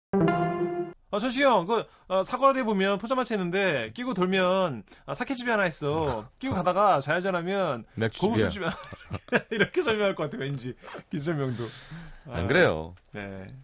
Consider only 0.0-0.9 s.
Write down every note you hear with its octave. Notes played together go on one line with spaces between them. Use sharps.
G3
E3
F4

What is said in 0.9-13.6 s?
아, 저 시경, 그, 어, 사거리에 보면 포장마차 있는데, 끼고 돌면, 아, 사케집이 하나 있어. 끼고 가다가 좌회전하면. 고급술집이 하나. 이렇게 설명할 것 같아요, 왠지. 길 설명도. 아, 안 그래요. 네,